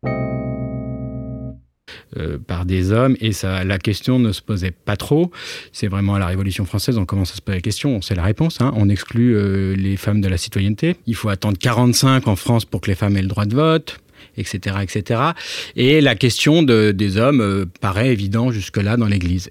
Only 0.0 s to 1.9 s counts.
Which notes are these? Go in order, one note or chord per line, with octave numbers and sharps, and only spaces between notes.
C2 B2 A3 C4 D#5 C#7